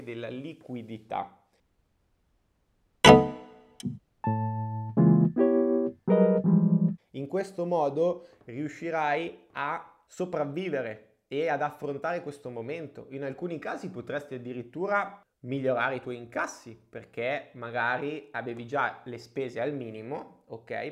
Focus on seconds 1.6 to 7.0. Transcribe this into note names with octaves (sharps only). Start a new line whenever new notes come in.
B3 D#4 A4 B4
A2 A5
C#3 E3 G#3 A#3 F4
B3 E4 G4 C#5
F#3 G3 G#4 A#4 B4 D#5
E3 F3 G3 G#3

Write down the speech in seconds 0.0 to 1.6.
della liquidità.